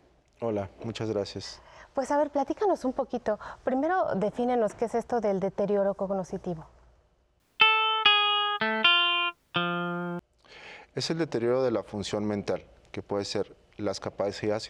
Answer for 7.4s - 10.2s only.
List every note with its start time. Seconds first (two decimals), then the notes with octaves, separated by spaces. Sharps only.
7.61 A4
8.06 G#4
8.61 A3
8.84 F4
9.56 F3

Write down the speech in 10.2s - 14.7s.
Es el deterioro de la función mental, que puede ser las capacidades